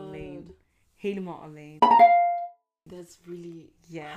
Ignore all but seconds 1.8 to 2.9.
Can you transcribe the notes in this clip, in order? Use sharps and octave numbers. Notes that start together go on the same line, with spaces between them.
B5
A#5
F5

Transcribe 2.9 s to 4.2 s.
That's really. Ja.